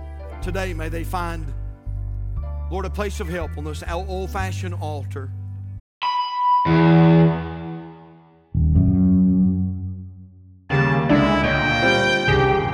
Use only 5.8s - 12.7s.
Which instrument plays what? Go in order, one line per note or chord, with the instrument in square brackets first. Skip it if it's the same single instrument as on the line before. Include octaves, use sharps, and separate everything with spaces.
[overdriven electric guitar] B5
E2
[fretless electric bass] D#1
F#2
[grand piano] D#2 G3 A#3 [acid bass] C#3 [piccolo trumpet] A5
[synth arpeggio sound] C#2 D4 D5 [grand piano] D3 [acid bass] G#3 [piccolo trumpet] E4
[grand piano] D2 C#5 D#5 [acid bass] A#2 [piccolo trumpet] G5
[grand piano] G3 C4 F4
[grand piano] D#1 G#4 [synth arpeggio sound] C2 G2 A#6 [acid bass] G4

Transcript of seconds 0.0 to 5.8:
Today, may they find, Lord, a place of help on this old fashioned altar.